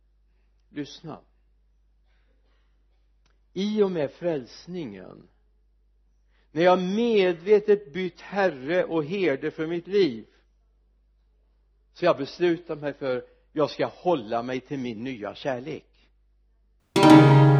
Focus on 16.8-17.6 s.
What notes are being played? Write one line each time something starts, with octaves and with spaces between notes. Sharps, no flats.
G3
D#3
C#3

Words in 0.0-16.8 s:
lyssna. I och med frälsningen när jag medvetet bytt herre och herde för mitt liv så jag beslutar mig för jag ska hålla mig till min nya kärlek.